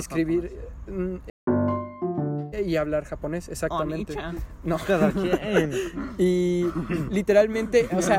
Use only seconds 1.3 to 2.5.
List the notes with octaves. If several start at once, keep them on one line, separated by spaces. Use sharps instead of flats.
G1
C6
F3
D3